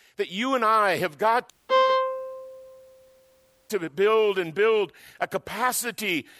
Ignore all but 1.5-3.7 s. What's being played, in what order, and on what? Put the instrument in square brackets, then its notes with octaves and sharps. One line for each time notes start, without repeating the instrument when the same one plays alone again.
[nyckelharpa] C5